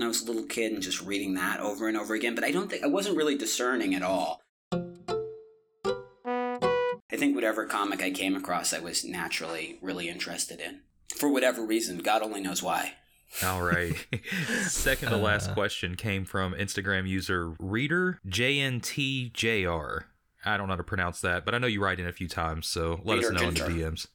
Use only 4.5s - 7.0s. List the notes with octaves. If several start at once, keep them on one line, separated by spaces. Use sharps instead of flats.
F3
F4 A4
G4 A#4 B4
B3
E2 F#4 B4 C6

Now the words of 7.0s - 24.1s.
I think whatever comic I came across, I was naturally really interested in for whatever reason. God only knows why. All right. Second to last question came from Instagram user Reader JNTJR. I don't know how to pronounce that, but I know you write in a few times, so let Reader us know in the DMs.